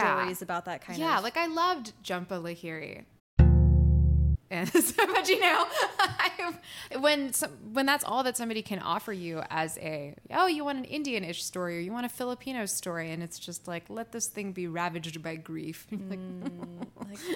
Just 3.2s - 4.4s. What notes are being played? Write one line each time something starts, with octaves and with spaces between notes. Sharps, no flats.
D2 A#2 F3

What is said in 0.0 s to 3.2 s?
stories about that kind of yeah like i loved jhumpa lahiri